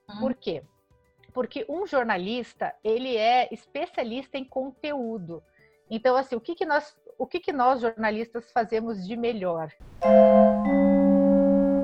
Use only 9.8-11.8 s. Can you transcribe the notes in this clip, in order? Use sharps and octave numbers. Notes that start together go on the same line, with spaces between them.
G#3 C5 E5 F5
G3 C#4